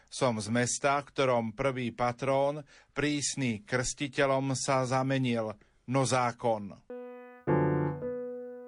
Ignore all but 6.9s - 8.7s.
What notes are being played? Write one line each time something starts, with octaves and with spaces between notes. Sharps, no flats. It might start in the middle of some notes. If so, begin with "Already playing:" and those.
Already playing: B3
F#2 D3 F3 B3
B3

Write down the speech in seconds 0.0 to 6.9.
Som z mesta, ktorom prvý patrón, prísny krstiteľom sa zamenil, no zákon.